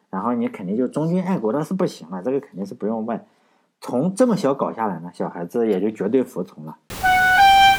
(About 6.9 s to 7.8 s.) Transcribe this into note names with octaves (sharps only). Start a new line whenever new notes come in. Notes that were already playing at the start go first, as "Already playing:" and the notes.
F#5
G5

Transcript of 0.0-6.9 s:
然后你肯定就忠君爱国，那是不行了。这个肯定是不用问。从这么小搞下来呢，小孩子也就绝对服从了。